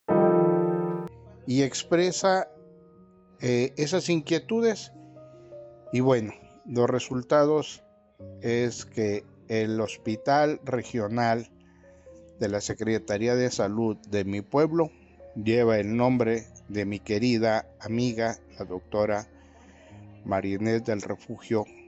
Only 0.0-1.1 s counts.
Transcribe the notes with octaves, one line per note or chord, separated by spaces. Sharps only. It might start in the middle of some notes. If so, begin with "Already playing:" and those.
D#3 F3 G3 D#4 A4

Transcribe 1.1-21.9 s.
y expresa eh, esas inquietudes y bueno, los resultados es que el hospital regional de la Secretaría de Salud de mi pueblo lleva el nombre de mi querida amiga, la doctora Marinés del Refugio